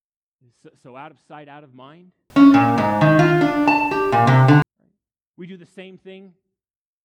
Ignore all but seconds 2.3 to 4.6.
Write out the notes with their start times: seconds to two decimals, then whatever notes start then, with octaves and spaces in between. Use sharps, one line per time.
2.36 C#4
2.54 A#2
2.78 G#2
3.01 D#3
3.19 F4
3.41 D4
3.67 A5
3.91 G4
4.12 A#2
4.27 C3
4.48 D3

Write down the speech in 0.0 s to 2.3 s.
So, so out of sight, out of mind.